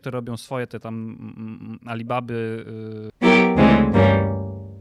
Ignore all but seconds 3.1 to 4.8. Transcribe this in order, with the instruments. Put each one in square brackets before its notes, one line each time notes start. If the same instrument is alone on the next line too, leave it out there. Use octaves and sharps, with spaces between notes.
[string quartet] F#3 B3 E4 G4 A#4
D2 C#3 E3 G#3 C4
G2 E3 G3 A#3 C#4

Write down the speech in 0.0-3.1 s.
które robią swoje te tam Alibaby,